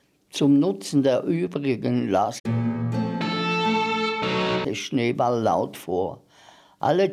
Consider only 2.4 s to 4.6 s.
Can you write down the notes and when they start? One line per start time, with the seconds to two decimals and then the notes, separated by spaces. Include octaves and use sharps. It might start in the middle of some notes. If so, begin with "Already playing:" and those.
2.45 E2 A#2
2.92 F3 A3 C4
3.22 F3 D4 A4
3.65 A3
4.23 F#3 D#4